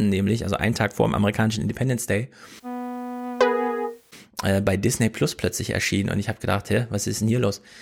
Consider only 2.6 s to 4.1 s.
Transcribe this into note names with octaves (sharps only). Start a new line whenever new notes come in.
B3
G#4 A#4 B4